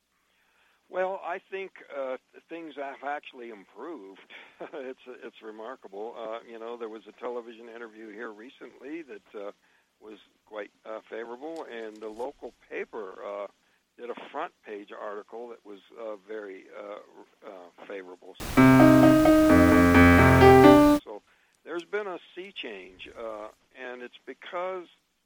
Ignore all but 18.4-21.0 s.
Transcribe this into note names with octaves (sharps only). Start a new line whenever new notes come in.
C3
D#4
D#4
D#4
F2
F2
F2
C3
G4
D4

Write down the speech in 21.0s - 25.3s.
So there's been a sea change, uh, and it's because